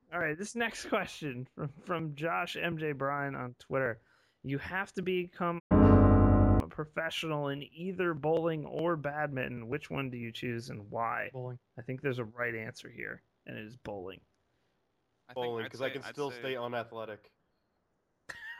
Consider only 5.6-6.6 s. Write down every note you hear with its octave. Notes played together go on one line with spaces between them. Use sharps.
G1 F2 D3 G#3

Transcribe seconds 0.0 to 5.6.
All right, this next question from from Josh MJ Bryan on Twitter. You have to become